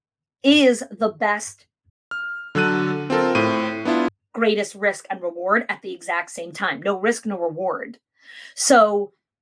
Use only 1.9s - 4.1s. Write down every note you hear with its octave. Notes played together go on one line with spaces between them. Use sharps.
F6
D3 F#3 A4 F#6 D#7
C4 F4 A4 A#4
A2 C4 D#7
B3 D4 E4 F4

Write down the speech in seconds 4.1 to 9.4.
greatest risk and reward at the exact same time. No risk no reward. So